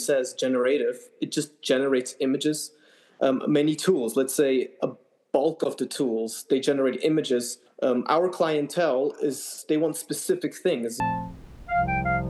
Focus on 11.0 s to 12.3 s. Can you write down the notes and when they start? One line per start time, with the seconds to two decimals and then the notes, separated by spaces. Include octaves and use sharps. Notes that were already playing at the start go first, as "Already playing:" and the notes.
Already playing: A#2 F3 A3 C4 A5
11.68 C2 C3 F3 F5
11.86 G5
12.04 F5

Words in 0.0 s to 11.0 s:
says, generative, it just generates images. Um, many tools, let's say a bulk of the tools, they generate images. Um, our clientele is they want specific things.